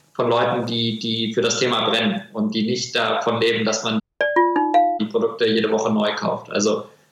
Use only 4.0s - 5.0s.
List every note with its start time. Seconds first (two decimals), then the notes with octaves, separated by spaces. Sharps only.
4.21 D5
4.36 F4
4.56 D#4
4.74 F5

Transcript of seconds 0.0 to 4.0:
von Leuten, die, die für das Thema brennen und die nicht davon leben, dass man